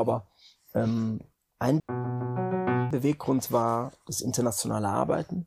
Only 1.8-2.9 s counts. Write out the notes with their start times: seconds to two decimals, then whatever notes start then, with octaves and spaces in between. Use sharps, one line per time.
1.89 B2
2.04 B2
2.21 B2
2.36 F#3
2.51 F#3
2.67 B2